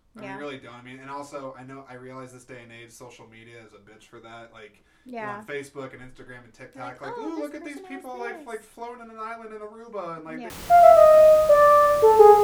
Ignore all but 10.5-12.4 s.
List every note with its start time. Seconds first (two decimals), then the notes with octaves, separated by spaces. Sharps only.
10.70 F5
10.83 E5
10.96 D#5
11.49 D5
12.02 A4
12.19 G#4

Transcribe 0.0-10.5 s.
I mean, really don't. I mean, and also I know I realize this day and age, social media is a bitch for that. Like Yeah. on Facebook and Instagram and TikTok, Like, like, oh, ooh, look at these people like like floating in an island in Aruba and like Yeah.